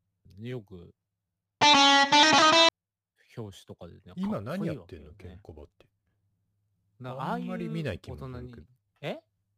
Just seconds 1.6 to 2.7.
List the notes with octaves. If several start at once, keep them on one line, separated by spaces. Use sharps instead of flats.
D4
C#4
D4
D#4
C#4
E4
D#4
E4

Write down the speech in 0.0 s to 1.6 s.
よく